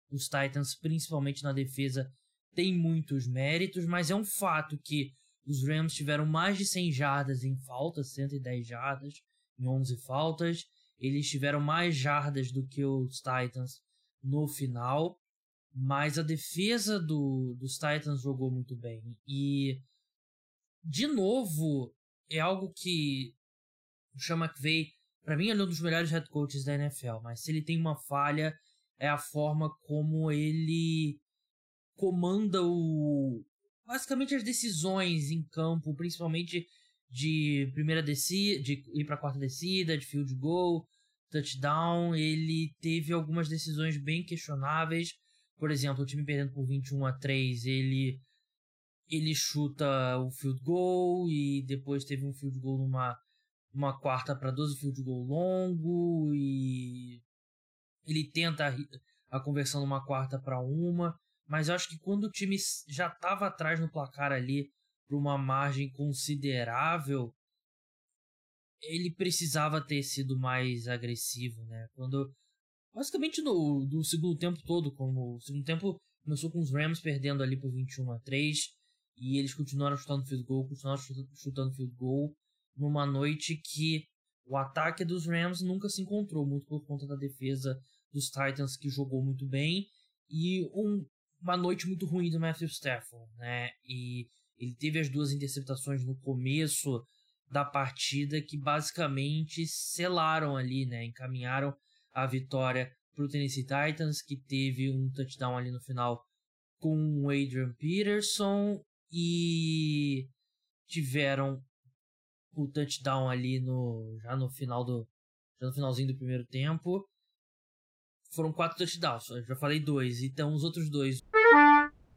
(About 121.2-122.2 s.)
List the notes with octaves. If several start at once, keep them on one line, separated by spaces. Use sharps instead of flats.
A4
A#4
D4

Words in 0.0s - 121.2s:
os Titans, principalmente na defesa, têm muitos méritos, mas é um fato que os Rams tiveram mais de 100 jardas em faltas, 110 jardas em 11 faltas. Eles tiveram mais jardas do que os Titans no final, mas a defesa do, dos Titans jogou muito bem. E, de novo, é algo que o Sean McVay, para mim, é um dos melhores head coaches da NFL, mas se ele tem uma falha, é a forma como ele comanda o basicamente as decisões em campo, principalmente de primeira descida, de ir para quarta descida, de field goal, touchdown, ele teve algumas decisões bem questionáveis. Por exemplo, o time perdendo por 21 a 3, ele ele chuta o field goal e depois teve um field goal numa uma quarta para 12 field goal longo e ele tenta a conversão numa quarta para uma, mas eu acho que quando o time já estava atrás no placar ali por uma margem considerável, ele precisava ter sido mais agressivo, né? Quando basicamente no, segundo tempo todo, como o segundo tempo começou com os Rams perdendo ali por 21 a 3 e eles continuaram chutando field goal, continuaram chutando field goal numa noite que o ataque dos Rams nunca se encontrou muito por conta da defesa dos Titans que jogou muito bem e um, uma noite muito ruim do Matthew Stafford, né? E ele teve as duas interceptações no começo da partida que basicamente selaram ali, né? Encaminharam a vitória para o Tennessee Titans, que teve um touchdown ali no final com o Adrian Peterson e tiveram o touchdown ali no já no final do já no finalzinho do primeiro tempo foram quatro touchdowns. Eu já falei dois. Então, os outros dois.